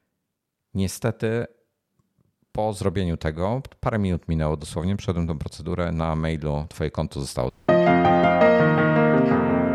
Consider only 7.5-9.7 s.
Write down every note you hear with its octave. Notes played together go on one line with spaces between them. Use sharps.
F3 D#5
F2 F5
F3 G5
F3 F5
A#3 D#5
D#3
D#3
A#3
C3
F2
F2